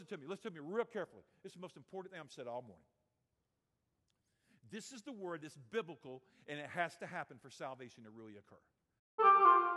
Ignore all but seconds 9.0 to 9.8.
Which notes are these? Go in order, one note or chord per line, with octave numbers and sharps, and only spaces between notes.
A4
G4
G4
F4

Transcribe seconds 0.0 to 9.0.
to me. Listen to me real carefully. This is the most important thing I've said all morning. This is the word that's biblical, and it has to happen for salvation to really occur.